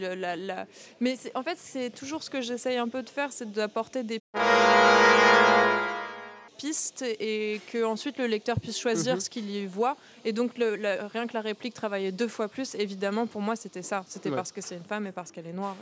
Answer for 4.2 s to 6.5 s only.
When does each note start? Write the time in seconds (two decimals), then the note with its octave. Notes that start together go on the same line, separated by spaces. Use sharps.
4.36 A2 G#3 A#3 F4 A#4 B4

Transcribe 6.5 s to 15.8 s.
pistes et que ensuite le lecteur puisse choisir Mhm. ce qu'il y Et donc, le- rien que la réplique travaillait deux fois plus, évidemment, pour moi, c'était ça. C'était Ouais. parce que c'est une femme et parce qu'elle est noire.